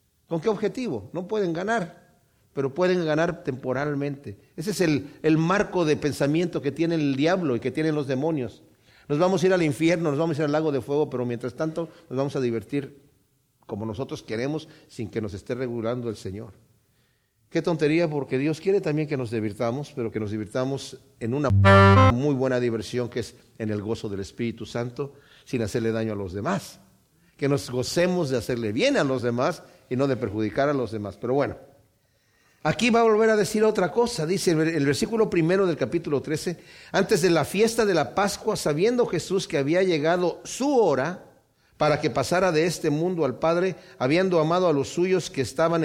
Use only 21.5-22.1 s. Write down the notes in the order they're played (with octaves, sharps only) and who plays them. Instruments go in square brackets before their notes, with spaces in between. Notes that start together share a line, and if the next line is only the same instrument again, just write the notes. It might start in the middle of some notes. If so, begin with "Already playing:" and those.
Already playing: [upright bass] G2
[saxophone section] G3
C4